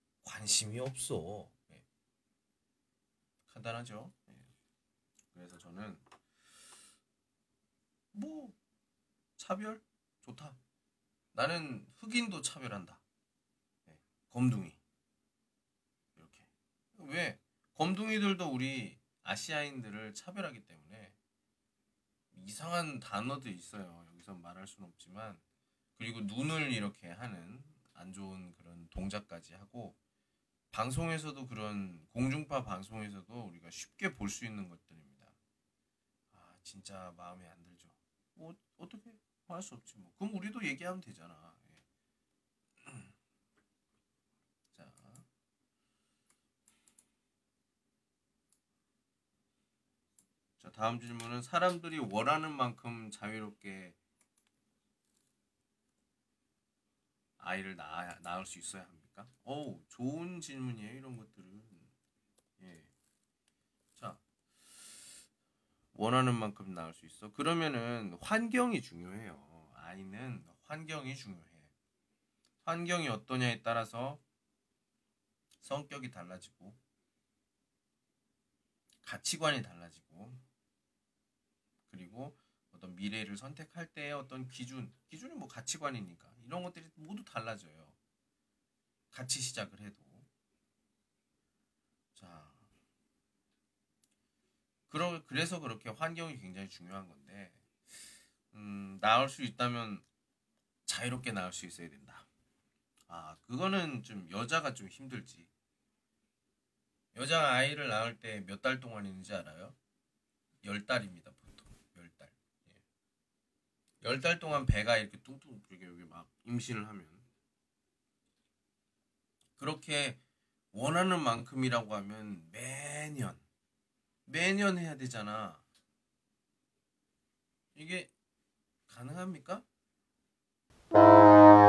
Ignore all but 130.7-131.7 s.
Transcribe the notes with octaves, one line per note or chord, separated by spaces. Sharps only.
G#2 E4
D#4